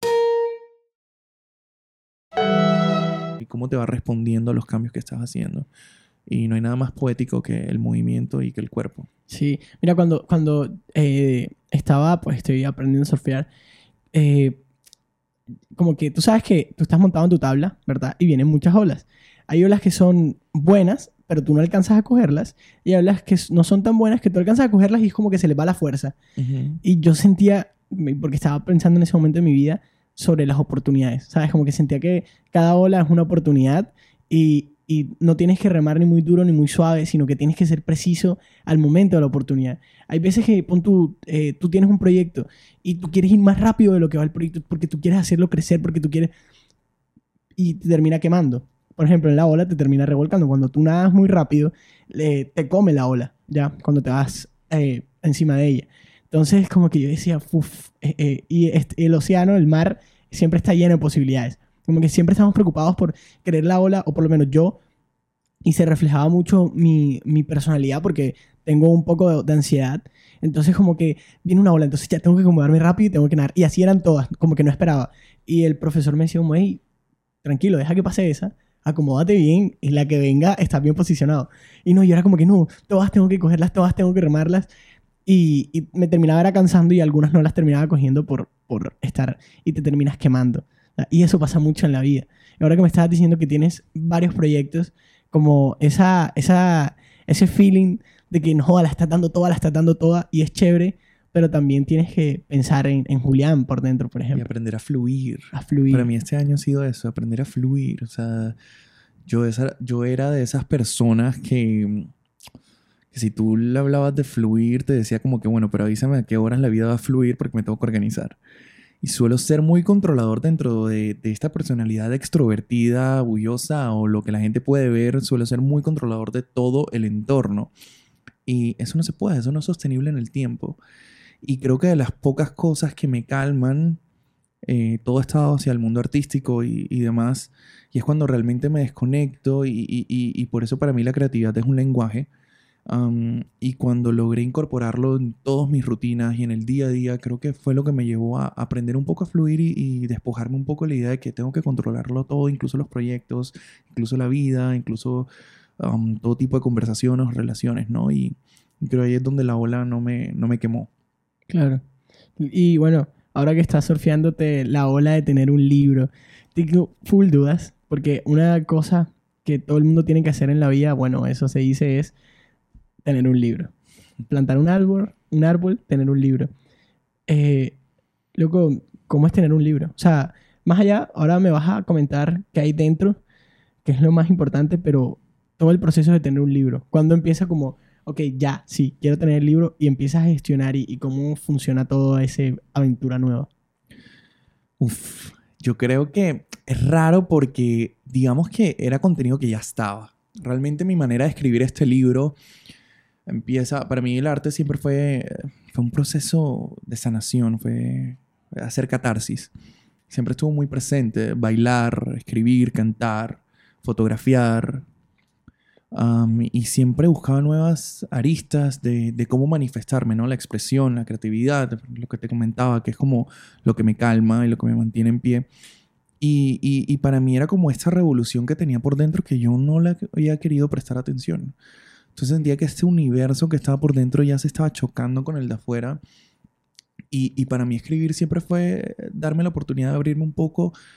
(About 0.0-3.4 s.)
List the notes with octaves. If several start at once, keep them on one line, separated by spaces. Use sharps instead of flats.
A#4
E3 G3 A4 E5 F#5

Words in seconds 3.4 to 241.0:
y cómo te va respondiendo a los cambios que estás haciendo. Y no hay nada más poético que el movimiento y que el cuerpo. Sí. Mira, cuando, cuando eh, estaba, pues estoy aprendiendo a surfear, eh, como que tú sabes que tú estás montado en tu tabla, ¿verdad? Y vienen muchas olas. Hay olas que son buenas, pero tú no alcanzas a cogerlas. Y hay olas que no son tan buenas que tú alcanzas a cogerlas y es como que se les va la fuerza. Y yo sentía, porque estaba pensando en ese momento de mi vida, sobre las oportunidades, ¿sabes? Como que sentía que cada ola es una oportunidad y, y no tienes que remar ni muy duro ni muy suave, sino que tienes que ser preciso al momento de la oportunidad. Hay veces que pon tú, eh, tú tienes un proyecto y tú quieres ir más rápido de lo que va el proyecto porque tú quieres hacerlo crecer, porque tú quieres... y te termina quemando. Por ejemplo, en la ola te termina revolcando. Cuando tú nadas muy rápido, le- te come la ola, ¿ya? Cuando te vas eh, encima de ella. Entonces, como que yo decía, uff, eh, eh, y este- el océano, el mar, siempre está lleno de posibilidades. Como que siempre estamos preocupados por querer la ola, o por lo menos yo, y se reflejaba mucho mi, mi personalidad porque tengo un poco de, de ansiedad. Entonces, como que viene una ola, entonces ya tengo que acomodarme rápido y tengo que nadar. Y así eran todas, como que no esperaba. Y el profesor me decía, hey, tranquilo, deja que pase esa, acomódate bien y la que venga está bien posicionado. Y no, yo era como que no, todas tengo que cogerlas, todas tengo que remarlas. Y, y me terminaba era cansando y algunas no las terminaba cogiendo por, por estar y te terminas quemando. Y eso pasa mucho en la vida. Y ahora que me estabas diciendo que tienes varios proyectos, como esa, esa, ese feeling de que no, la estás dando toda, la estás dando toda y es chévere pero también tienes que pensar en, en Julián por dentro, por Y ejemplo. aprender a fluir. A fluir. Para mí este año ha sido eso, aprender a fluir. O sea, yo, esa, yo era de esas personas que, que si tú le hablabas de fluir, te decía como que, bueno, pero avísame a qué horas la vida va a fluir porque me tengo que organizar. Y suelo ser muy controlador dentro de, esta personalidad extrovertida, bullosa o lo que la gente puede ver. Suelo ser muy controlador de todo el entorno. Y eso no se puede, eso no es sostenible en el tiempo. Y creo que de las pocas cosas que me calman eh, todo estado hacia el mundo artístico y, demás. Y es cuando realmente me desconecto y por eso para mí la creatividad es un lenguaje. Am, y cuando logré incorporarlo en todas mis rutinas y en el día a día, creo que fue lo que me llevó a aprender un poco a fluir y, y despojarme un poco la idea de que tengo que controlarlo todo, incluso los proyectos, incluso la vida, incluso am, todo tipo de conversaciones, relaciones, ¿no? Y creo ahí es donde la ola no me, no me quemó. Claro. Y bueno, ahora que estás surfeándote la ola de tener un libro, tengo full dudas, porque una cosa que todo el mundo tiene que hacer en la vida, bueno, eso se dice es tener un libro. Plantar un árbol, un árbol, tener un libro. Eh, loco, ¿cómo es tener un libro? O sea, más allá, ahora me vas a comentar qué hay dentro, que es lo más importante, pero todo el proceso de tener un libro. Cuando empieza como, ok, ya, sí, quiero tener el libro y empiezas a gestionar y, y cómo funciona toda esa aventura nueva. Uf, yo creo que es raro porque digamos que era contenido que ya estaba. Realmente mi manera de escribir este libro empieza, para mí el arte siempre fue, fue un proceso de sanación, fue hacer catarsis. Siempre estuvo muy presente, bailar, escribir, cantar, fotografiar. Am, y siempre buscaba nuevas aristas de, cómo manifestarme, ¿no? La expresión, la creatividad, lo que te comentaba, que es como lo que me calma y lo que me mantiene en pie. Y, y- y para mí era como esta revolución que tenía por dentro que yo no le había querido prestar atención. Entonces sentía que este universo que estaba por dentro ya se estaba chocando con el de afuera. Y, y para mí escribir siempre fue darme la oportunidad de abrirme un poco,